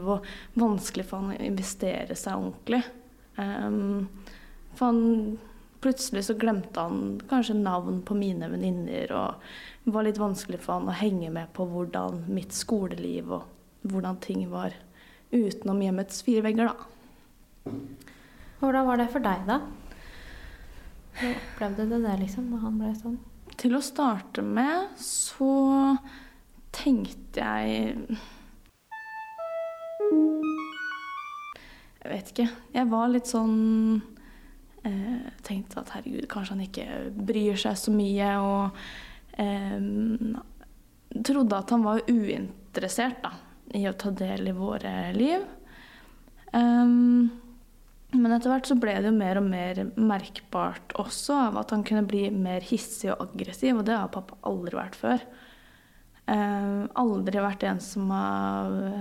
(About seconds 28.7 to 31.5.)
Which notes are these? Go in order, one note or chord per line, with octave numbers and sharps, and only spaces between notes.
A5
E5
G#4
D#4
D#4
D#6
C#6
F#6
C#6
D6